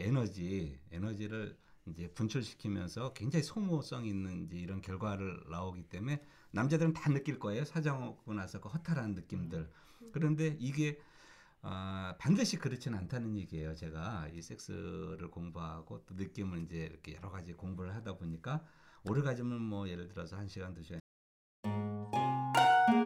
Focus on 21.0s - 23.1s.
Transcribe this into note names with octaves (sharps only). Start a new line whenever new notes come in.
G#2
C3 G#5
A#4 F#5
A#3 G#4